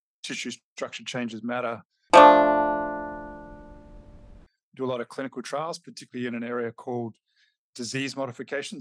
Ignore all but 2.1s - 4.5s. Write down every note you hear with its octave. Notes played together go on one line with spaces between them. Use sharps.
F3 A3 D4